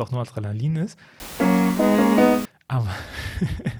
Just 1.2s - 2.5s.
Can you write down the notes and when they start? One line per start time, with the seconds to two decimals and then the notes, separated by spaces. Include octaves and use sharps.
1.40 F#3 A#3 C#4
1.79 G#3 B3 D#4
1.98 A#3 C#4
2.17 B3 D#4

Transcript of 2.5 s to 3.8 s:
Aber